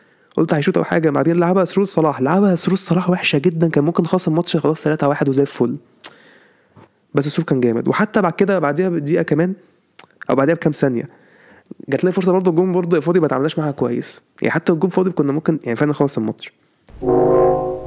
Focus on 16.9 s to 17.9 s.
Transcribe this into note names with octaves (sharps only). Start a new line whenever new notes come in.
C3 D#3 C4 F#4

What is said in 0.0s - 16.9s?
قلت هيشوط أو حاجة بعدين لعبها سرور صلاح. لعبها سرور صلاح وحشة جدا كان ممكن نخلص الماتش خلاص 3 1 وزي الفل. بس السرور كان جامد. وحتى بعد كده بعديها بدقيقة كمان أو بعديها بكام ثانية جات لنا فرصة برضه الجون برضه فاضي ما تعاملناش معاها كويس. يعني حتى الجون فاضي كنا ممكن يعني فعلا نخلص الماتش.